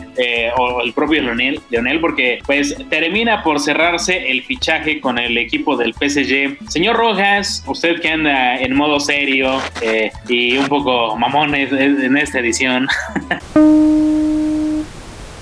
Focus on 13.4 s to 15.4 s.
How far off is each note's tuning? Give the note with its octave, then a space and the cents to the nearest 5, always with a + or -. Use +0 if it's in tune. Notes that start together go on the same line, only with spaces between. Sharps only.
D#4 -25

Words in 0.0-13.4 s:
eh, o el propio Lionel, Lionel, porque pues termina por cerrarse el fichaje con el equipo del PSG. Señor Rojas, usted que anda en modo serio eh, y un poco mamón en esta edición,